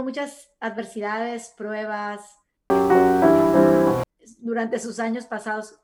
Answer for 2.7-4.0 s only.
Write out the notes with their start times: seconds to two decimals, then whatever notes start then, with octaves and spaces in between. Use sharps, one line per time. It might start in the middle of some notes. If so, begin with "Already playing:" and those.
Already playing: F#2 F#3 G4
2.90 F#2 F#3 F#4
3.22 G2 E3 G3 E4
3.54 G2 E3 G3 C4
3.87 B2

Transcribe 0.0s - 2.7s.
muchas adversidades, pruebas